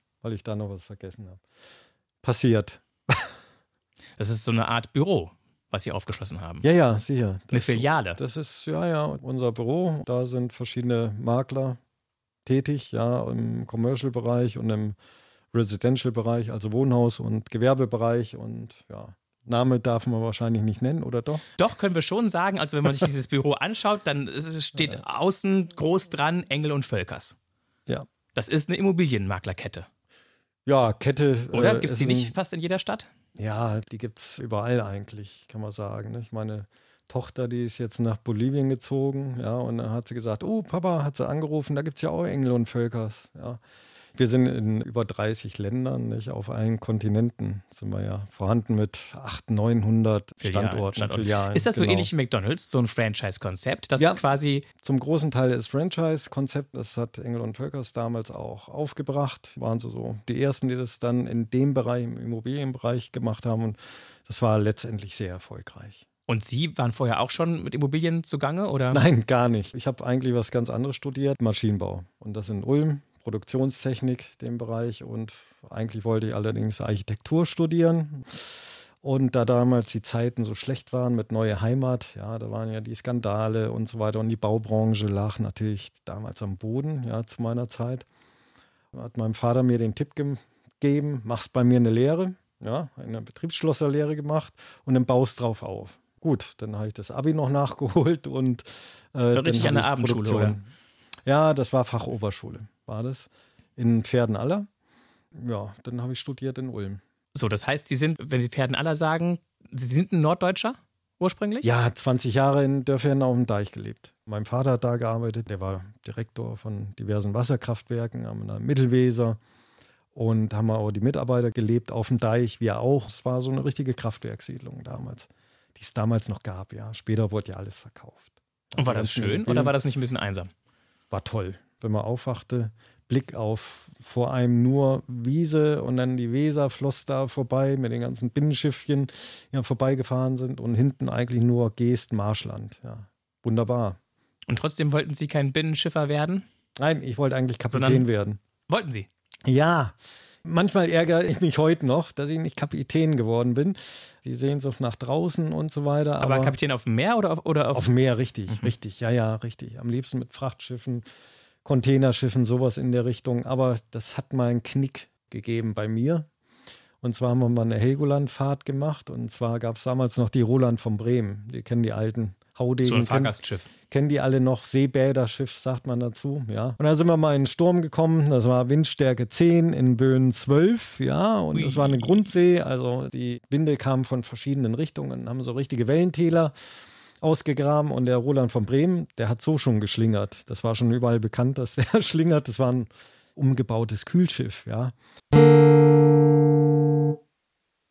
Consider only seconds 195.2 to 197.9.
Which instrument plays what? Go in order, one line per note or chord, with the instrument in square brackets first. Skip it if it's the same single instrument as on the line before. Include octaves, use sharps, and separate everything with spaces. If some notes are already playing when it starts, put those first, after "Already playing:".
[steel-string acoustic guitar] D3 A#3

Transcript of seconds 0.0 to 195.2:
weil ich da noch was vergessen habe passiert. Das ist so eine Art Büro, was Sie aufgeschlossen haben. Ja, ja, sicher. Das eine Filiale. Das ist, ja, ja, unser Büro. Da sind verschiedene Makler tätig, ja, im Commercial-Bereich und im Residential-Bereich, also Wohnhaus- und Gewerbebereich und ja. Name darf man wahrscheinlich nicht nennen, oder doch? Doch, können wir schon sagen. Also, wenn man sich dieses Büro anschaut, dann steht ja. außen groß dran Engel und Völkers. Ja. Das ist eine Immobilienmaklerkette. Ja, Kette. Oder? Äh, gibt es die nicht fast in jeder Stadt? Ja, die gibt es überall eigentlich, kann man sagen. Ne? Ich meine, Tochter, die ist jetzt nach Bolivien gezogen, ja, und dann hat sie gesagt, oh, Papa, hat sie angerufen, da gibt es ja auch Engel und Völkers, ja. Wir sind in über 30 Ländern, nicht? auf allen Kontinenten sind wir ja vorhanden mit 800, 900 Filialen, Standorten, Standorten. Filialen. Ist das genau. so ähnlich wie McDonalds, so ein Franchise-Konzept? Das ja, quasi zum großen Teil ist Franchise-Konzept. Das hat Engel und Völkers damals auch aufgebracht. Waren so, so die ersten, die das dann in dem Bereich, im Immobilienbereich gemacht haben. Und das war letztendlich sehr erfolgreich. Und Sie waren vorher auch schon mit Immobilien zugange, oder? Nein, gar nicht. Ich habe eigentlich was ganz anderes studiert, Maschinenbau. Und das in Ulm. Produktionstechnik, dem Bereich. Und eigentlich wollte ich allerdings Architektur studieren. Und da damals die Zeiten so schlecht waren mit Neue Heimat, ja, da waren ja die Skandale und so weiter und die Baubranche lag natürlich damals am Boden, ja, zu meiner Zeit. Hat mein Vater mir den Tipp gegeben, machst bei mir eine Lehre, ja, eine Betriebsschlosserlehre gemacht und dann baust drauf auf. Gut, dann habe ich das Abi noch nachgeholt und äh, richtig an der Abendschule? Ja, das war Fachoberschule, war das in Pferdenaller. Ja, dann habe ich studiert in Ulm. So, das heißt, Sie sind, wenn Sie Pferden aller sagen, Sie sind ein Norddeutscher ursprünglich? Ja, 20 Jahre in Dörfern auf dem Deich gelebt. Mein Vater hat da gearbeitet, der war Direktor von diversen Wasserkraftwerken am Mittelweser und haben auch die Mitarbeiter gelebt auf dem Deich, wir auch. Es war so eine richtige Kraftwerkssiedlung damals, die es damals noch gab, ja. Später wurde ja alles verkauft. Und war das schön oder war das nicht ein bisschen einsam? War toll. Wenn man aufwachte, Blick auf vor einem nur Wiese und dann die Weser floss da vorbei mit den ganzen Binnenschiffchen, die ja vorbeigefahren sind und hinten eigentlich nur Geest, Marschland. Ja, wunderbar. Und trotzdem wollten Sie kein Binnenschiffer werden? Nein, ich wollte eigentlich Kapitän Sondern werden. Wollten Sie? Ja. Manchmal ärgere ich mich heute noch, dass ich nicht Kapitän geworden bin. Die Sehnsucht nach draußen und so weiter. Aber, aber Kapitän auf dem Meer oder auf, oder auf? Auf dem Meer, richtig, mhm. richtig. Ja, ja, richtig. Am liebsten mit Frachtschiffen Containerschiffen, sowas in der Richtung. Aber das hat mal einen Knick gegeben bei mir. Und zwar haben wir mal eine Helgoland-Fahrt gemacht. Und zwar gab es damals noch die Roland von Bremen. Die kennen die alten Haudegen. So ein Fahrgastschiff. Kennen, kennen die alle noch? Seebäderschiff, sagt man dazu. Ja. Und da sind wir mal in den Sturm gekommen. Das war Windstärke 10 in Böen 12. Ja. Und das war eine Grundsee. Also die Winde kamen von verschiedenen Richtungen, haben so richtige Wellentäler ausgegraben und der Roland von Bremen, der hat so schon geschlingert. Das war schon überall bekannt, dass der schlingert. Das war ein umgebautes Kühlschiff, ja.